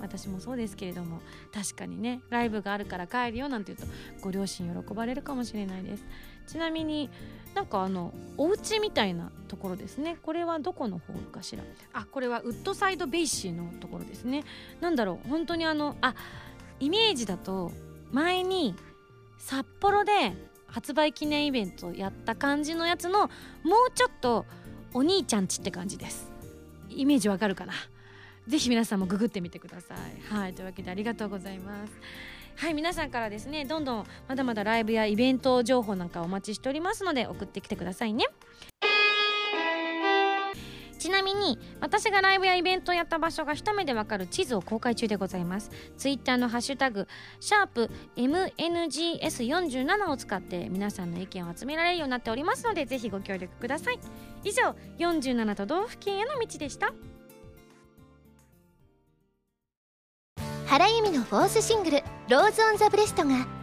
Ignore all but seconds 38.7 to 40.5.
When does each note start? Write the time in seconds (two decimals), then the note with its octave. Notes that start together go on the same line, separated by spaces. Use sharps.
38.82 G#4
39.55 E4
40.01 G4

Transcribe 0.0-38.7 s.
私もそうですけれども。確かにねライブがあるから帰るよなんて言うとご両親喜ばれるかもしれないです。ちなみになんかあのお家みたいなところですね。これはどこのホールかしら？あこれはウッドサイドベイシーのところですね。なんだろう。本当にあのあイメージだと前に札幌で発売記念イベントやった感じのやつのもうちょっとお兄ちゃんちって感じです。イメージわかるかな？ぜひ皆さんもググってみてください。はいというわけでありがとうございます。はい皆さんからですねどんどんまだまだライブやイベント情報なんかお待ちしておりますので送ってきてくださいね。